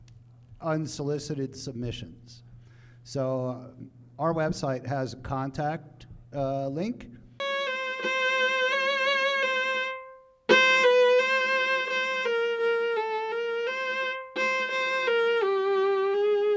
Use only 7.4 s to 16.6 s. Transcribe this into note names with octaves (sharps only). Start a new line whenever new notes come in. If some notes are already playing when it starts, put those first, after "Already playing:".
Already playing: C#5
C5
C5
C#5
C5
C5
B4
C5
C5
A#4
A#4
A4
A#4
C5
C5
C5
A#4
G4
G#4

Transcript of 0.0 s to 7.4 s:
unsolicited submissions. So uh, our website has a contact uh, link